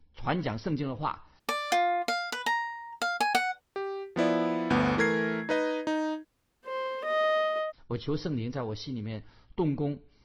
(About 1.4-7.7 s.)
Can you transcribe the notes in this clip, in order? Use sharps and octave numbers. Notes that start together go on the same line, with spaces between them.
D5
F4
F5
B4
A#5
F5
G#5
F#5
G4
F3 B3 E4 D5
G1 D2 B3
E3 A3 A#4 G#6 C7
D#4 B4 D#5
D#4
C5
D#5